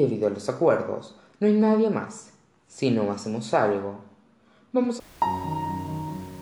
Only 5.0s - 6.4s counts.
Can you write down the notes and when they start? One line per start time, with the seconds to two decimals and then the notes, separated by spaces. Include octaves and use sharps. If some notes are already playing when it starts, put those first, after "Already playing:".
5.22 F#2 A#5
5.44 D#3
5.65 F#2
5.87 D#3
6.07 F#2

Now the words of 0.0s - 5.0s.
debido a los acuerdos no hay nadie más. Si no hacemos algo vamos